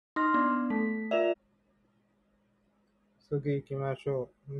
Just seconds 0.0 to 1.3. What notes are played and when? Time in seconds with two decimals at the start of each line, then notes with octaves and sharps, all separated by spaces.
0.16 D#4 C6 F6 A#6
0.34 B3 D4
0.70 A3 B6
1.11 F4 A#4 D5 E5 F7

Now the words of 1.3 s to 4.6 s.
次行きましょう。